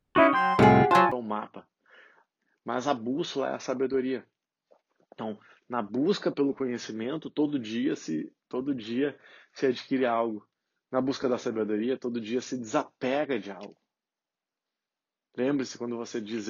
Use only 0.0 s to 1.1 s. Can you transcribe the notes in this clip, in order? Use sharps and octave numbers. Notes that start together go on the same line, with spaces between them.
C#4 D#4 E4 F#4
F#3 G5 C6 G6
C2 A2 G#3 F4 G4 G#4 F#5
F#3 F4 C5 G#5 A5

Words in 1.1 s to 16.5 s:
é o mapa. Mas a bússola é a sabedoria. Então, na busca pelo conhecimento, todo dia se todo dia se adquire algo. Na busca da sabedoria, todo dia se desapega de algo. Lembre-se quando você diz